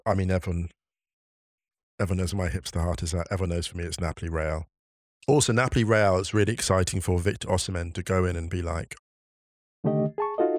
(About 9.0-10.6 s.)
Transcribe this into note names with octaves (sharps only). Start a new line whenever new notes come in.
C2 D3 D#3 A3 G4 D#5
G#4 A5 C#6
D#4 F4 F#4 A4 D#5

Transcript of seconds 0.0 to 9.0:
I mean, everyone, everyone knows my hipster heart is that. Everyone knows for me it's Napoli Real. Also, Napoli Real is really exciting for Victor Osimhen to go in and be like,